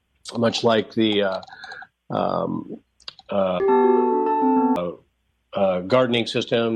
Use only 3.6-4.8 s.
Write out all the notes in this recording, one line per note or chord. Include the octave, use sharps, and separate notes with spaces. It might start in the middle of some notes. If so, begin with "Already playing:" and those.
Already playing: G4
B3 A5
F#4
A4
D4
A4 A5
C4
B3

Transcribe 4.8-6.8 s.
uh, gardening system.